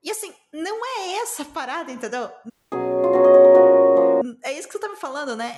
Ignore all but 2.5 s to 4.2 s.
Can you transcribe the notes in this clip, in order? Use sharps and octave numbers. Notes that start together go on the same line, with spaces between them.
B2 F#3 C#4 G#4
F4
B2 F#3 C#4 F#4
D#5
C#5
A#4
A#2 F3 A#3 F#4
A#2 F3 A#3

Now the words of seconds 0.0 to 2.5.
E assim, não é essa parada, entendeu?